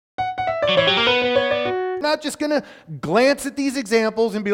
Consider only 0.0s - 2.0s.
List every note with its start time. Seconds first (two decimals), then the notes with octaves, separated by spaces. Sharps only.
0.18 F#5
0.38 F#5
0.47 E5
0.62 D5
0.69 F#3
0.77 E3 C#5
0.87 F#3 G4
0.97 A#3 A#4
1.07 B3 B4
1.22 B4
1.36 C#5
1.51 D5
1.65 F#4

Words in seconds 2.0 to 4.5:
not just going to glance at these examples and be